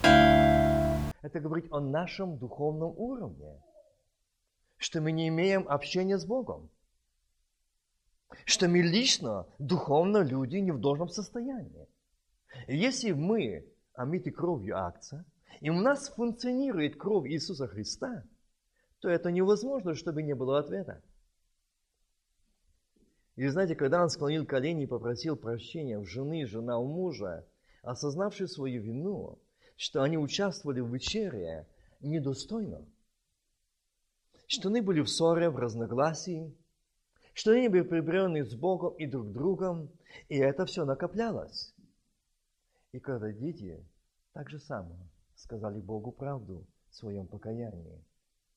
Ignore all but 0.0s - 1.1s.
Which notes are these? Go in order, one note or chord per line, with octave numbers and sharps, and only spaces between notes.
D2 D4 E4 F5 G5